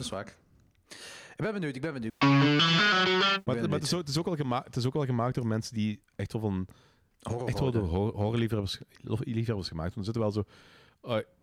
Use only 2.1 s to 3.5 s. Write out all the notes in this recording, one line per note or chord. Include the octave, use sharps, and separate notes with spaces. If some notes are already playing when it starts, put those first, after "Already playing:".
C#3
D3
E3
G#3
F#3
F#3
G3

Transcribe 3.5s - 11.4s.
Maar, ik het, is ook, het, is ook wel gemaakt, het is ook wel gemaakt door mensen die echt wel van Horror echt wel door horrorliefhebbers liefhebbers gemaakt. Want er zitten wel zo, eh,